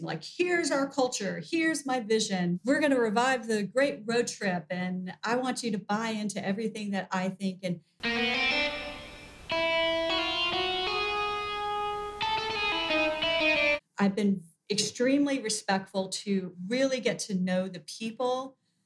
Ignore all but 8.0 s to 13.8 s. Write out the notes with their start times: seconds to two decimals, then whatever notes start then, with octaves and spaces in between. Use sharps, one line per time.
8.05 A#3
8.16 B3
8.34 C4
8.51 D4
9.52 E4
10.09 F#4
10.18 F4
10.53 F#4
10.87 G#4
12.22 A4
12.38 A4
12.50 A4
12.55 G#4
12.72 E4
12.90 D#4
13.23 E4
13.41 D#4
13.56 D4